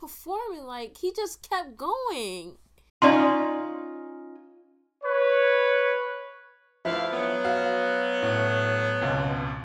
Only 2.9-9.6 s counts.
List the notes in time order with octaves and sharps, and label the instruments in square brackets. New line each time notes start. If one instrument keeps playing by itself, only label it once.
[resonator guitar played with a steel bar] C#4 D#4 F4 [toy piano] D5 C6
[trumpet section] B4 C#5
[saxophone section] D2 B4 F5 [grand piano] F3 E4
[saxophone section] F#3 B3
[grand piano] F#4 F5
A2
G#1 C#2 B2